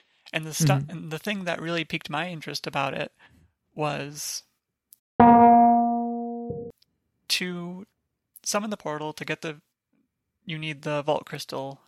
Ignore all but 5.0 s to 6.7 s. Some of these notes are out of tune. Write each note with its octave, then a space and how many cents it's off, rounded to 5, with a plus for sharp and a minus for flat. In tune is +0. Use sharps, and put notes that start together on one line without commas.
A#3 +20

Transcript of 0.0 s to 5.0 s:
and the stuff and the thing that really piqued my interest about it was